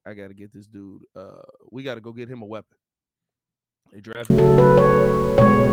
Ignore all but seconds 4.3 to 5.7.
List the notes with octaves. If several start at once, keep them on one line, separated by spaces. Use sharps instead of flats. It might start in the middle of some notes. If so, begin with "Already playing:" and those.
Already playing: C#3 F#3 A3
A4
B4
C#5
B2 G#3 C#5